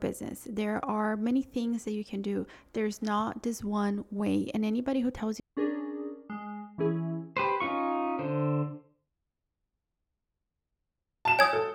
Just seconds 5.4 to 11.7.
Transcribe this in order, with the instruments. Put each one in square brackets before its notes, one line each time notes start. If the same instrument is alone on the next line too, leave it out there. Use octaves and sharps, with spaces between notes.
[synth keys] C#4 D4 G#4 A#4
G#3
E3 C#4 E4 G#4
[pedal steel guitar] G4 B4 C5
C#4 D#4 F4 C#6
D3 C5
[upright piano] A5 E7
[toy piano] C#5 D#6 [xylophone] G#5 G#6
[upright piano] A4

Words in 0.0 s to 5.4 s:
business. There are many things that you can do. There's not this one way. And anybody who tells